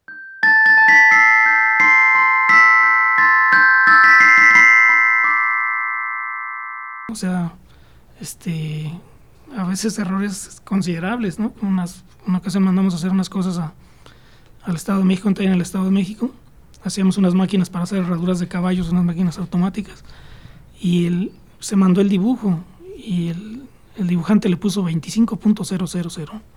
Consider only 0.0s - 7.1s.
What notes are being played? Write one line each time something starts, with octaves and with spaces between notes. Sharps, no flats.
G6
A5 A6
A6
A5
B6
E6 C7
G6
C6 C7
C6
E6 B6
G6
C6 A6
C6 G6
E6 A6
B6
G6 C7
B6
B6
B5 C7
B5
D6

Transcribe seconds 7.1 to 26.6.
O sea, este, a veces errores considerables, ¿no? Unas, una ocasión mandamos a hacer unas cosas al Estado de México, en el Estado de México. Hacíamos unas máquinas para hacer herraduras de caballos, unas máquinas automáticas. Y él, se mandó el dibujo y el, el dibujante le puso 25.000,